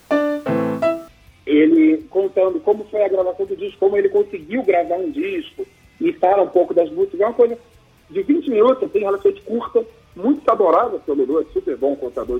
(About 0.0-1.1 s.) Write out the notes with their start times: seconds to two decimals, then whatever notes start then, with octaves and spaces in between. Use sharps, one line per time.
0.11 D4 D5
0.46 A2 E3 A3 C4
0.82 E4 E5